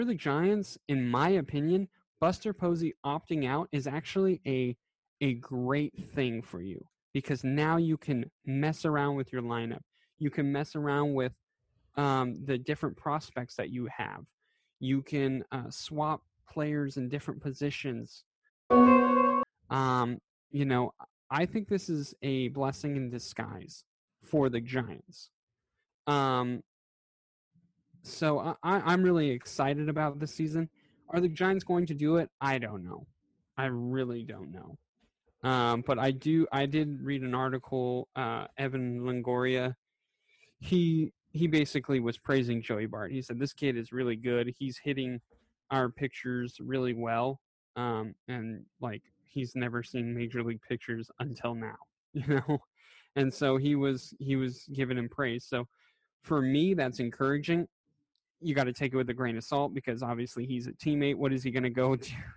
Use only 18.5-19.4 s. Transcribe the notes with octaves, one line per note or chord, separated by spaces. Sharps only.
B3 C#5
C5
C#5
C5
C#5